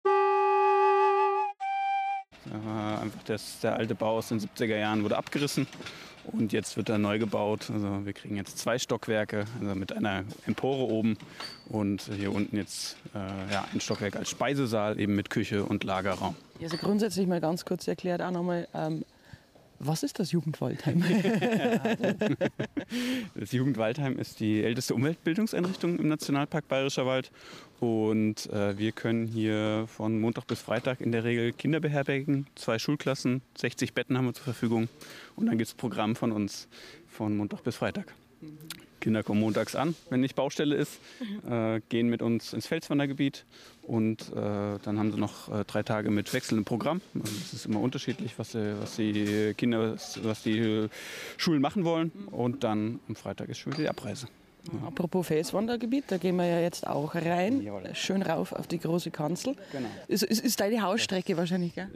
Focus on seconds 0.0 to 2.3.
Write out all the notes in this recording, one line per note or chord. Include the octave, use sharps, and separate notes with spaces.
G4 G#5
G5